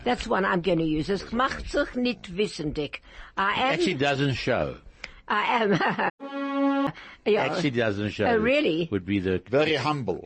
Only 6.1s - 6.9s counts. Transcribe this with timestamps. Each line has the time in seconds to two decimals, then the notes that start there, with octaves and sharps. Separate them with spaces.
6.25 C#4